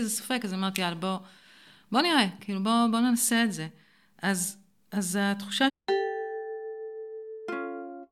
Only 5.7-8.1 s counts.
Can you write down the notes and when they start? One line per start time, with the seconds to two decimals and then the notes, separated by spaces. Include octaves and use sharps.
5.88 G4 A4
7.48 C#4 F4